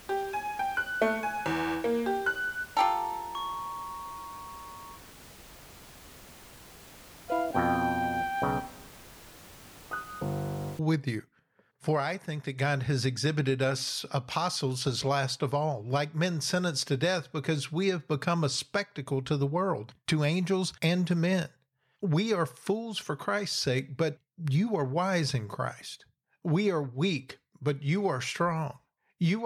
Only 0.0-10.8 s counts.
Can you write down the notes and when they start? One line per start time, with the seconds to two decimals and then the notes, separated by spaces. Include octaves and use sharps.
0.09 G4
0.33 G#5
0.59 G5
0.77 F#6
1.02 A3
1.23 G#5
1.46 E2
1.84 A#3
2.06 G4
2.26 F#6
2.77 F4 G4 A4 A#5
3.35 C#6
7.30 E4 B4 F5
7.55 F2 B2 G5
8.42 B1 C#3
9.91 D#6 F#6
10.21 G1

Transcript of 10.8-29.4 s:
with you. For I think that God has exhibited us apostles as last of all, like men sentenced to death, because we have become a spectacle to the world, to angels and to men. We are fools for Christ's sake, but you are wise in Christ. We are weak, but you are strong. You